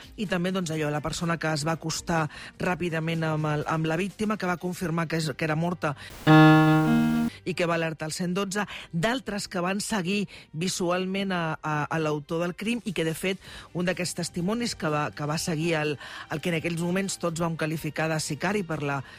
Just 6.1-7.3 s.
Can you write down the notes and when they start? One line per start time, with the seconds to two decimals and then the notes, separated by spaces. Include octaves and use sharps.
6.26 D#3
6.83 A#3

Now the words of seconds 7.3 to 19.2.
i que va alertar el 112, d'altres que van seguir visualment a, a, a l'autor del crim i que, de fet, un d'aquests testimonis que va, que va seguir el, el que en aquells moments tots vam qualificar de sicari per, la,